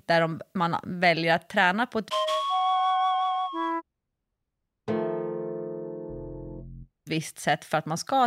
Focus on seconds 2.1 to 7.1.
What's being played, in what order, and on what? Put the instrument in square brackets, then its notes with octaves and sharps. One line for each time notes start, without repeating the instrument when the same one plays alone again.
[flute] D#5 [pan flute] C6
[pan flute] C#6
[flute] F#5
E4
[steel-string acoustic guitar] D#3 F3 A3
[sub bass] F1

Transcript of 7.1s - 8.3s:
visst sätt för att man ska